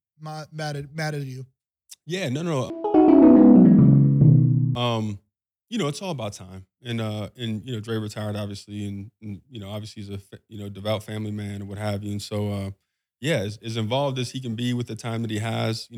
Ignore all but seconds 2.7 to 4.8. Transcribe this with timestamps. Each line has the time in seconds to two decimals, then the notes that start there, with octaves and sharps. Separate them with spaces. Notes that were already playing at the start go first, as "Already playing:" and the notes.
Already playing: E4
2.84 G#4
2.94 D#4 F#4
3.08 C#4 E4
3.22 B3 D#4
3.36 G#3 B3
3.55 F#3
3.65 E3 G#3
3.78 C#3 E3
4.21 B2 D#3